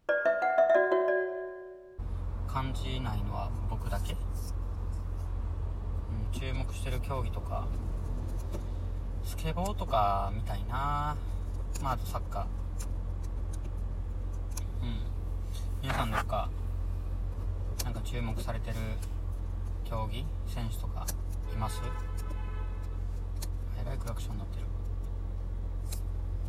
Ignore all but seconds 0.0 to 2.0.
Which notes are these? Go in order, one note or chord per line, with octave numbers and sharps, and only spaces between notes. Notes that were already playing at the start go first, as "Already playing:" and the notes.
B4 D5
B4 E5
B4 F#5
B4 E5
E5
F#4 D5
F#4 C#5
D5